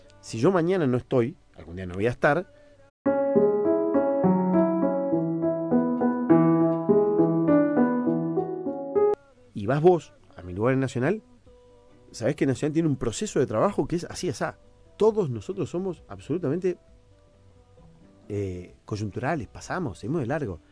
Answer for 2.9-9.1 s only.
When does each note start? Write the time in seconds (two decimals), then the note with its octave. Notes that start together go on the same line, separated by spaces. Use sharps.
3.06 C#4
3.35 G#3
3.65 E4
3.94 C#4
4.23 F#3
4.53 E4
4.82 C#4
5.12 E3
5.42 E4
5.71 B3
6.01 B3
6.30 E3
6.60 E4
6.89 G#3
7.18 E3
7.48 D4
7.77 B3
8.06 E3
8.37 F#4
8.66 C#4
8.95 G#4